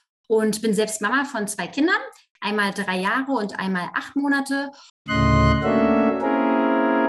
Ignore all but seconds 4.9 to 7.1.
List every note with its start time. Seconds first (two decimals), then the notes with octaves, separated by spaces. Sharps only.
5.08 D2 A2 C#3 D#5 C6 F#6
5.64 A3 A#3 C#4 D4 F#4 E5
6.21 A#3 C4 C#4 E4 G#4 A#4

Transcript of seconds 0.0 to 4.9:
und bin selbst Mama von zwei Kindern, einmal drei Jahre und einmal acht Monate.